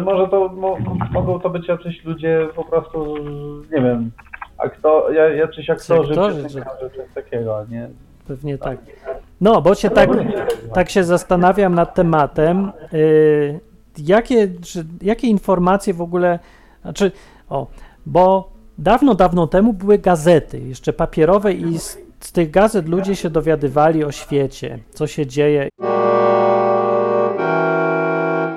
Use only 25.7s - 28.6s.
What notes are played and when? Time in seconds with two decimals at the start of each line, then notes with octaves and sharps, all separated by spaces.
25.81 A#2 G3 G#3 A#3 F#4 G4
27.37 E3 C#4 E4 F#4 A#4 G5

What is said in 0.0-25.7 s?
może to mo, mogą to być jacyś ludzie po prostu, nie wiem, akto, ja- jacyś aktorzy, Aktorzy, piosenkarze, coś takiego, nie? Pewnie tak. No, bo się tak, tak się zastanawiam nad tematem, yy, jakie, czy, jakie informacje w ogóle, znaczy, o, bo dawno, dawno temu były gazety, jeszcze papierowe i z, z tych gazet ludzie się dowiadywali o świecie, co się dzieje